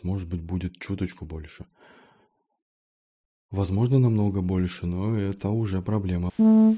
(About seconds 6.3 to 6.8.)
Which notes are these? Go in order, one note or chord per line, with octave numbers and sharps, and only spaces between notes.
A3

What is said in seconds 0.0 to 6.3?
может быть, будет чуточку больше. Возможно, намного больше, но это уже проблема